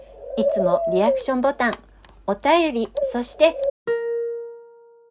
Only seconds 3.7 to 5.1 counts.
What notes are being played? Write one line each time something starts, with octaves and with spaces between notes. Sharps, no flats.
A#4